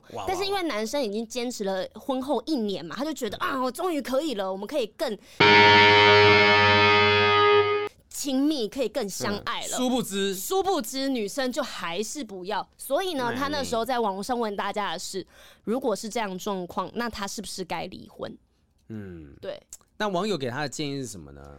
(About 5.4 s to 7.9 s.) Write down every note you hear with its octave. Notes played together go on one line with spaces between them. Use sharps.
G#4 A#5